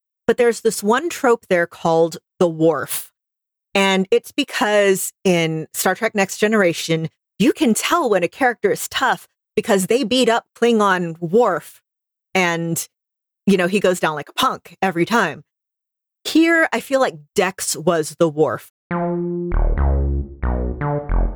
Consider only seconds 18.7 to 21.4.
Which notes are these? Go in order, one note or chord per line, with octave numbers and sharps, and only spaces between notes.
F3
D#1
C#2
B1
D3
F1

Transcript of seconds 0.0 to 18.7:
But there's this one trope there called the Worf. And it's because in Star Trek Next Generation, you can tell when a character is tough because they beat up Klingon Worf and, you know, he goes down like a punk every time. Here, I feel like Dex was the Worf.